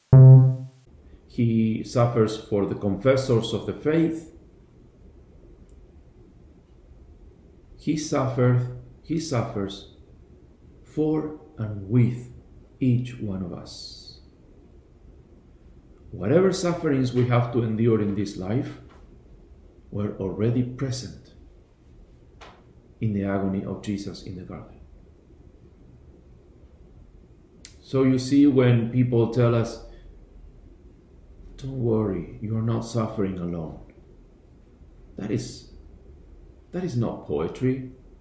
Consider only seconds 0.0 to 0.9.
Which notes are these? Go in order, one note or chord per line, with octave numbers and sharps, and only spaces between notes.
C3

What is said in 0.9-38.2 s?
he suffers for the confessors of the faith, he suffered, he suffers for and with each one of us. Whatever sufferings we have to endure in this life were already present in the agony of Jesus in the garden. So you see, when people tell us, don't worry, you are not suffering alone. That is that is not poetry.